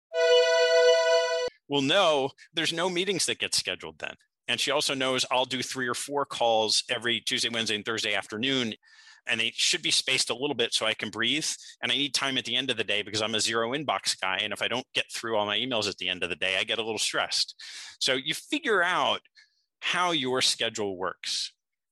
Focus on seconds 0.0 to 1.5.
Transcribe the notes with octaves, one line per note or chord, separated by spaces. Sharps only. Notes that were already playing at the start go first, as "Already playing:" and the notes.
B4 E5 F#6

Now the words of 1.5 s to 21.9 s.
will know there's no meetings that get scheduled then. And she also knows I'll do three or four calls every Tuesday, Wednesday, and Thursday afternoon. And they should be spaced a little bit so I can breathe. And I need time at the end of the day because I'm a zero inbox guy. And if I don't get through all my emails at the end of the day, I get a little stressed. So you figure out how your schedule works.